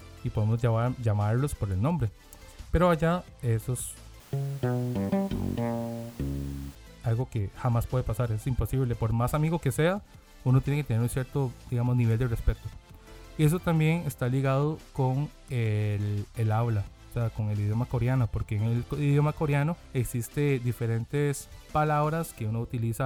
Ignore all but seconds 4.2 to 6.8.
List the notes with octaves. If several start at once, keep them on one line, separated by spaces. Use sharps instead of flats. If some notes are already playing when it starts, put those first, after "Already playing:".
C#3
B2
G2
G3
F#1
A#2
C#2